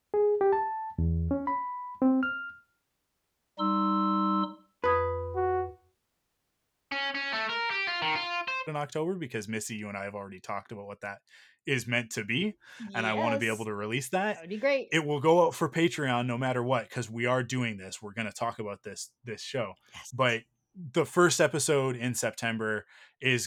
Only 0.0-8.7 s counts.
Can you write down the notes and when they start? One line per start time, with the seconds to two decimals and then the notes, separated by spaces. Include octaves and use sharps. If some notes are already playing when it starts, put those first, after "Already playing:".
0.14 G#4
0.41 G4
0.53 A5
0.98 E2
1.31 C#4
1.47 B5
2.02 C4
2.23 F6
3.59 G3 D#4 C6 E6
4.84 F2 B4 D#6 G#6
5.36 F#4
6.92 C#4
7.15 C#4
7.33 A3
7.50 A#4
7.71 G4
7.87 F4
8.02 D#3
8.16 F4
8.48 C5